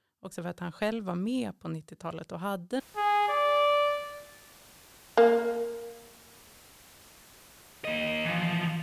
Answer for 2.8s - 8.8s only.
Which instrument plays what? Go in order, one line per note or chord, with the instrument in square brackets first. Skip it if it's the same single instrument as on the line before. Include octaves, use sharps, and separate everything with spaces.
[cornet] G#4
D5
[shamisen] A#3
[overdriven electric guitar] A#3 D#5
E3 F3